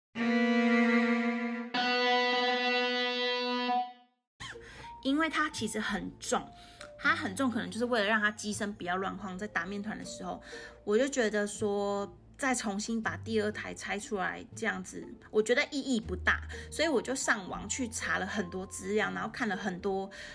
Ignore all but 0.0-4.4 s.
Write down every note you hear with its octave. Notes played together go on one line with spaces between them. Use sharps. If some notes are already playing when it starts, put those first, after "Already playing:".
A#3 B3
B3 F#5